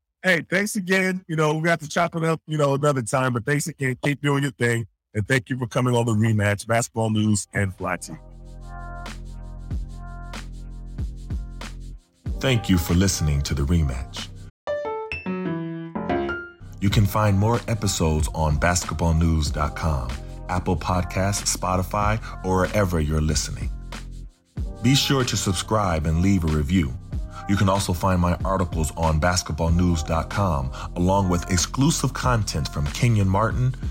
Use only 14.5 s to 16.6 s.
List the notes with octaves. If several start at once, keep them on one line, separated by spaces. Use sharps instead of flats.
D5
A4
E7
F#3
E3
F1
C#2
F6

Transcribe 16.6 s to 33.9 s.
You can find more episodes on basketballnews.com, Apple Podcasts, Spotify, or wherever you're listening. Be sure to subscribe and leave a review. You can also find my articles on basketballnews.com, along with exclusive content from Kenyon Martin,